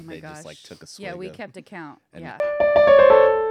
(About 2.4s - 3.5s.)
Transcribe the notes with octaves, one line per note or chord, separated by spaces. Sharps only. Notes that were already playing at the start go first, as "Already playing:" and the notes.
Already playing: D5
D5
D5
C#5
C5
A4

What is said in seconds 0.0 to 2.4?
my they gosh. just like took a swig. Yeah, we of- kept account. And yeah.